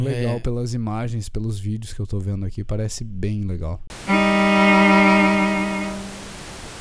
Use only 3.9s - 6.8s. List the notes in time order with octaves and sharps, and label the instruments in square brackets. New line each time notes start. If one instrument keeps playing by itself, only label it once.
[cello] G3 D#4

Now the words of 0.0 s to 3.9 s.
legal pelas imagens, pelos vídeos que eu tô vendo aqui. Parece bem legal.